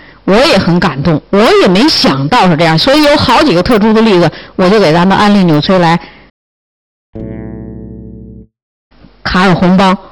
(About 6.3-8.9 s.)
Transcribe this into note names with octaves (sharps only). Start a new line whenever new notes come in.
B1 A2